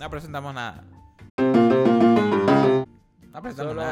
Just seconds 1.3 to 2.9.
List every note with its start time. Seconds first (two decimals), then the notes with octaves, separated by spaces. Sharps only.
1.38 C3 C4
1.54 A#2 A#3
1.70 C3 C4
1.85 A#2 A#3
2.00 A#2 A#3
2.16 G#2 G#3
2.32 G2 G3
2.48 C#2 C#3
2.63 C3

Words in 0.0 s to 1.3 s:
No presentamos nada.